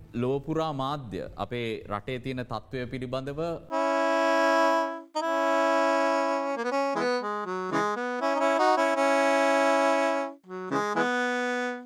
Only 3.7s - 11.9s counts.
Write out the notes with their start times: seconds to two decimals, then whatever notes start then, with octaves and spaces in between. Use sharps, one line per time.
3.71 C#4 E4
5.16 D#4
5.22 C#4 E4
6.57 A#3
6.64 B3
6.72 C#4
6.96 E3 G#3 B3
7.22 G#3
7.46 F#3
7.72 C#3 E3 G#3
7.96 B3
8.21 C#4 E4
8.35 D#4
8.40 C#4 E4
8.58 D#4 F#4
8.77 C#4 E4
8.96 C#4 E4
10.46 F#3
10.71 C#3 E3 G#3
10.95 E3 G#3 B3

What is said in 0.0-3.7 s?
ලෝපුරා මාධ්‍ය අපේ රටේ තියෙන තත්ත්වය පිළිබඳව